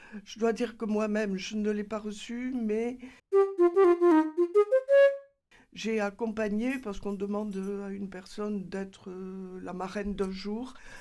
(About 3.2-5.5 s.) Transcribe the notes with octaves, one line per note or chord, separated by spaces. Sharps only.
G4
F4
G4
F4
F4
D#4
F4
G#4
C5
C#5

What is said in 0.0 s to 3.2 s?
Je dois dire que moi-même, je ne l'ai pas reçu, mais